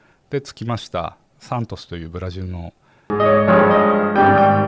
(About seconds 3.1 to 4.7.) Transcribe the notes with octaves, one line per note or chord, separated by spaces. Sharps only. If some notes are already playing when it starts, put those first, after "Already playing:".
Already playing: G#2 G#3
D#5
C#5
G2 F3 G#3 C#5
D#5
G#2 D#3 G3 G5
G5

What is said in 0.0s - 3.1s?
で着きましたサントスというブラジルの、